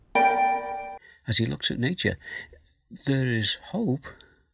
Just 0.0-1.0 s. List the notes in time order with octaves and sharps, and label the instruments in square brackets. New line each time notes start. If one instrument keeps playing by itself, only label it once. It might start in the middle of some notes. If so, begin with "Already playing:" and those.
[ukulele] A#4 D5 G5 B5